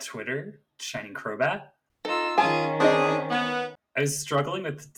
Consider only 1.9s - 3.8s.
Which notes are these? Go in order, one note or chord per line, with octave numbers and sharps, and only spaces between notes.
D#4 F4 A4 E6
D#3 C#4 F4 G#4 G#5 A5
C4 D4 D#4 G#4 D#5
B3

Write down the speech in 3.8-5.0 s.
I was struggling with